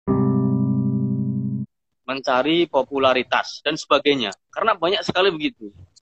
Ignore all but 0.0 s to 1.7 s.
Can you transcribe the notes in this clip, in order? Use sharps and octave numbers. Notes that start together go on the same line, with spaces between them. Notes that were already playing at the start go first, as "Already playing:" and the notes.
G#2 C3 G3